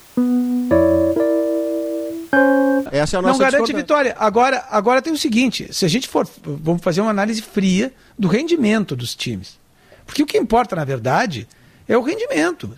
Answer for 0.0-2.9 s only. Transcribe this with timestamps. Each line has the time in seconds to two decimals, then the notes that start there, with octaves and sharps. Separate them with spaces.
0.17 B3
0.71 F2 E4 C#5 D5
1.16 E4 A#4 D5
2.33 C#4 C5 G6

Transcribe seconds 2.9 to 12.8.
Essa é a não nossa garante discordância. vitória. Agora, agora tem o seguinte: se a gente for, vamos fazer uma análise fria do rendimento dos times. Porque o que importa, na verdade, é o rendimento.